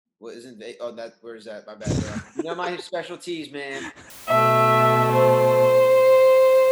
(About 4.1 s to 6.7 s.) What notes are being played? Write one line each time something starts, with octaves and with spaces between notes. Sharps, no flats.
B2 A3 E5
C5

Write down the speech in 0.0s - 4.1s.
What isn't oh that where's that? My bad. you know my specialties, man.